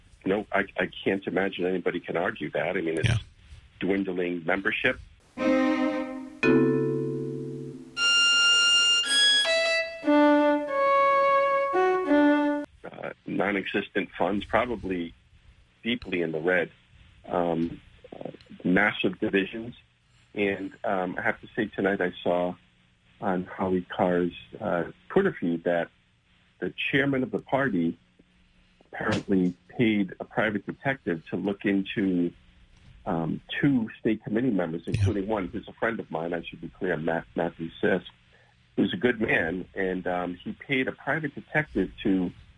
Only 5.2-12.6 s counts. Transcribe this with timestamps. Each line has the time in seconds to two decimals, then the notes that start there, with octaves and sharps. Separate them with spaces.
5.39 C4 D#4
6.43 C#3 B3 C4 E4 F#4 A4
7.99 F6
9.06 G#6
9.47 E5
10.05 D4
10.72 C#5
11.74 F#4
12.06 D4